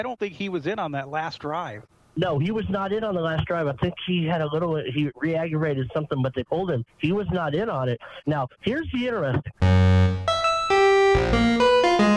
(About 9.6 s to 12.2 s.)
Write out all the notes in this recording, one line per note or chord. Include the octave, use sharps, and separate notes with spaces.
F#2
E5
E6
G4
A#1
A#3
B4
F4
G#3